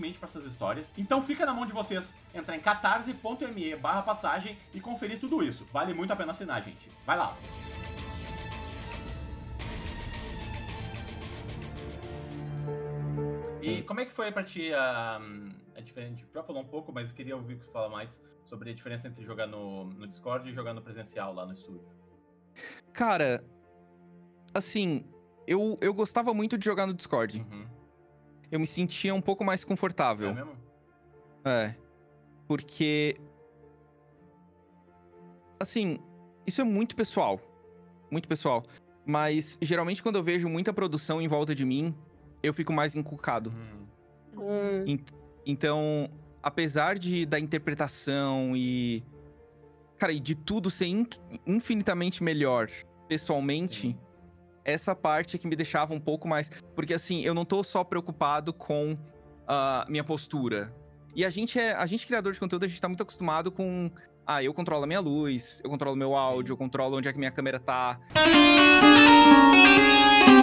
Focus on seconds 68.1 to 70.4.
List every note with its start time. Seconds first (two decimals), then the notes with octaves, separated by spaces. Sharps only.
68.16 D#4
68.25 E4
68.33 D4 F4
68.57 F#4
68.82 D4 G#4
68.95 A4
69.06 A#4
69.24 D4
69.31 C#4
69.53 F#4
69.65 G4
69.78 G#4
70.22 F#4
70.26 C4 G4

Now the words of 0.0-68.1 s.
mente pra essas histórias, então fica na mão de vocês entrar em catarse.me barra passagem e conferir tudo isso. Vale muito a pena assinar, gente. Vai lá! E como é que foi pra ti a, a gente já falou um pouco, mas eu queria ouvir você falar mais sobre a diferença entre jogar no, no Discord e jogar no presencial lá no estúdio. Cara, assim, eu, eu gostava muito de jogar no Discord. Uhum. Eu me sentia um pouco mais confortável. É mesmo? É. Porque. Assim, isso é muito pessoal. Muito pessoal. Mas geralmente quando eu vejo muita produção em volta de mim, eu fico mais encucado. Uhum. Hum, Então, apesar de da interpretação e. Cara, e de tudo ser in- infinitamente melhor pessoalmente, Sim. Essa parte é que me deixava um pouco mais. Porque assim, eu não tô só preocupado com a minha postura. E a gente é. A gente, criador de conteúdo, a gente tá muito acostumado com. Ah, eu controlo a minha luz, eu controlo o meu áudio, eu controlo onde é que minha câmera tá.